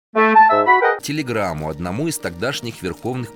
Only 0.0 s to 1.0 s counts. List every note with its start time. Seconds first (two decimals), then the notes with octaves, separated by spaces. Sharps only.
0.16 A3
0.35 A5
0.50 G#2 E5 E6
0.67 F#4 B5
0.81 G#4 A#4 B4 D#5 F#5 G5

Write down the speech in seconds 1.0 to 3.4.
телеграмму одному из тогдашних верховных